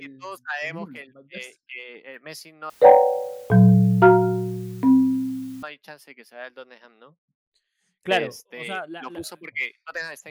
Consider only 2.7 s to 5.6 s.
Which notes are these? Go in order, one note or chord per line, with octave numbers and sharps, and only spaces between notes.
B4 C#5 D5 F#5 G5 A#5
A#2 F#3
F#4 F5 A#5 F6
C4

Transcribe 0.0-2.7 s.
que todos sabemos que, que, Messi no